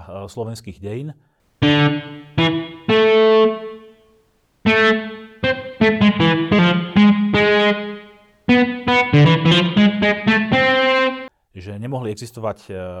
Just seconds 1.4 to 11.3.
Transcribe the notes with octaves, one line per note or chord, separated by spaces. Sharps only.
D3
E3
A3
A3
C4
A3
G#3
E3
G#3
F3
G#3
G#3
B3
B3
D3
E3
E3
F3
G#3
G#3
A3
C4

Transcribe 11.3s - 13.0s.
že nemohli existovať